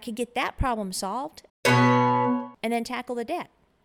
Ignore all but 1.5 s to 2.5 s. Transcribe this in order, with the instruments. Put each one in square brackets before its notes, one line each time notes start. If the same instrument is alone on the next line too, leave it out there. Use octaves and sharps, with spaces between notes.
[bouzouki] B2 B3 C#5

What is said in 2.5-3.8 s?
and then tackle the debt.